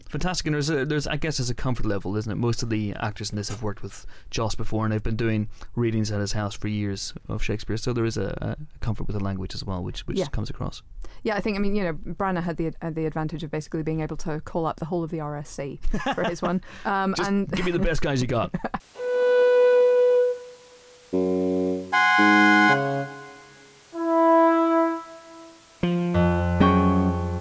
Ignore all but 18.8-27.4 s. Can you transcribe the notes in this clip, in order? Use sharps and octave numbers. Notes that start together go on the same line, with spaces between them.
B4
F#2
F#5 G#5 C6
G#2
C#3
E4
F3
F2
F#3 C#4 G#4 G5 C#6